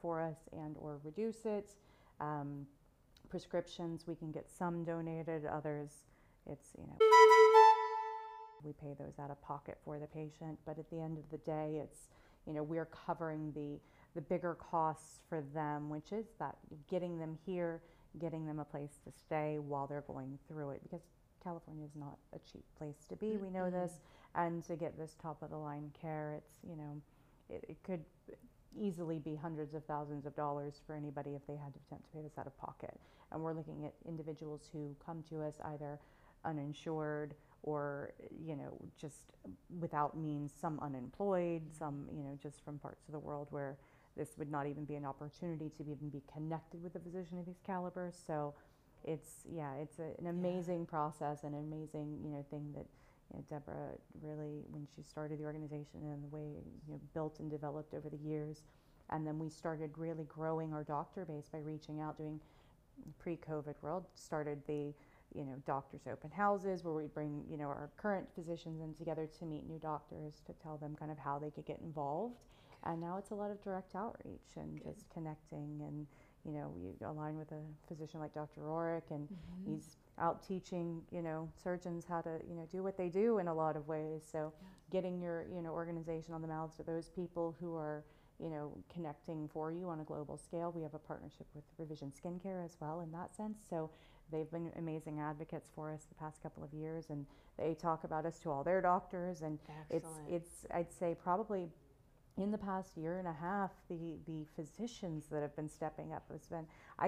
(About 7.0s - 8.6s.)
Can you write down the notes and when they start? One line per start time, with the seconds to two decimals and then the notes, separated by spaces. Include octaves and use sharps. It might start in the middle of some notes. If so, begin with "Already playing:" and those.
Already playing: A4
7.12 B5
7.30 B5
7.54 A5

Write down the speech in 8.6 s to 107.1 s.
we pay those out of pocket for the patient. But at the end of the day, it's, you know, we're covering the, the bigger costs for them, which is that getting them here, getting them a place to stay while they're going through it. Because California is not a cheap place to be, we know this. And to get this top of the line care, it's, you know, it, it could easily be hundreds of thousands of dollars for anybody if they had to attempt to pay this out of pocket. And we're looking at individuals who come to us either uninsured or, you know, just without means, some unemployed, mm-hmm. some, you know, just from parts of the world where this would not even be an opportunity to even be connected with a physician of these calibers. So it's, yeah, it's a, an amazing process and an amazing, you know, thing that, you know, Deborah really, when she started the organization and the way, you know, built and developed over the years. And then we started really growing our doctor base by reaching out, doing pre-COVID world, started the, you know, doctors open houses where we bring, you know, our current physicians in together to meet new doctors to tell them kind of how they could get involved. And now it's a lot of direct outreach and Good. just connecting and you know, we align with a physician like Dr. Rohrich, and mm-hmm. he's out teaching, you know, surgeons how to, you know, do what they do in a lot of ways. So, yeah. getting your, you know, organization on the mouths of those people who are, you know, connecting for you on a global scale. We have a partnership with Revision Skincare as well in that sense. So, they've been amazing advocates for us the past couple of years, and they talk about us to all their doctors. And Excellent. it's, it's, I'd say, probably in the past year and a half, the, the physicians that have been stepping up has been I